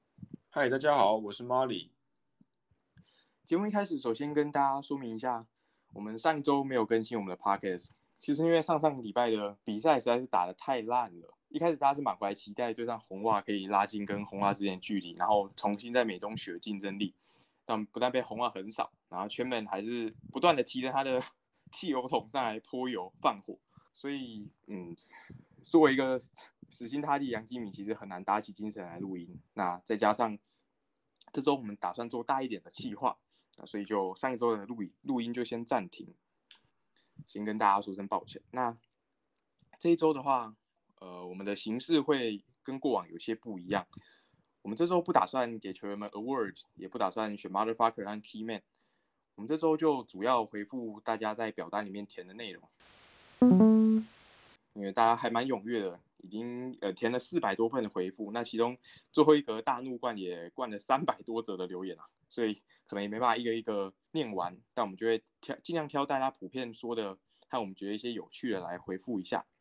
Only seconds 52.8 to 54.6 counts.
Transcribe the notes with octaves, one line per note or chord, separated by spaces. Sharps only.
B3
F#3
A3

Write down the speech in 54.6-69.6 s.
因为大家还蛮踊跃的，已经呃填了四百多份的回复。那其中最后一格大怒灌也灌了三百多则的留言啊，所以可能也没办法一个一个念完，但我们就会挑尽量挑大家普遍说的和我们觉得一些有趣的来回复一下。